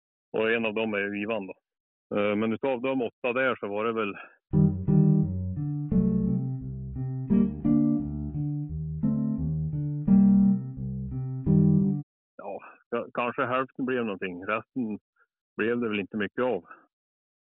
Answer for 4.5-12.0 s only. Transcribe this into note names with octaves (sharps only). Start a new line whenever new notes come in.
F#2 D#3 G3
D3 D#3 G3
F#2
D3
C2 F#3 A3
C3
C2
C3
D2 G3 A#3
D3 A#3 D4
D2
D3
D#2
D3 A3 C4
D#2
D3
C2 G3 A#3
C3
C2
C3
F#2 D#3 G3
D3